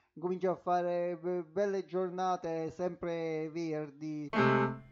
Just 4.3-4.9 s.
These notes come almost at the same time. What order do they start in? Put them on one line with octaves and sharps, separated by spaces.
A3 G#3 C3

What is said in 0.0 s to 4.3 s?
comincia a fare belle giornate sempre verdi